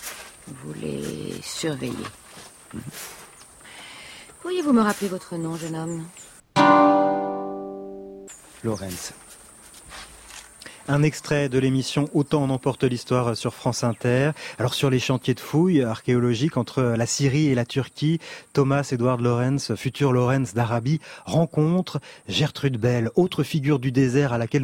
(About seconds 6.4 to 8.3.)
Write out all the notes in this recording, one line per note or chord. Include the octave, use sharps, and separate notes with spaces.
G3 B3 D4 D#4 F4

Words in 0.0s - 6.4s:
Vous les surveillez. Mhm. Pourriez-vous me rappeler votre nom, jeune homme?